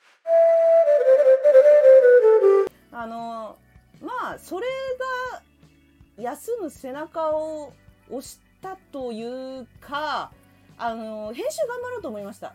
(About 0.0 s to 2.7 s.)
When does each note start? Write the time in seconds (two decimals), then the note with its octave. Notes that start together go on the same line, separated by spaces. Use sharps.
0.27 E5
0.85 D5
0.99 B4
1.04 C5
1.18 D5
1.24 C5
1.43 D5
1.53 C5
1.63 D5
1.83 C5
2.02 B4
2.21 A4
2.41 G4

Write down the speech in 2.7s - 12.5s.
あのー、まあ、それが休む背中を押したというか、あのー、編集頑張ろうと思いました。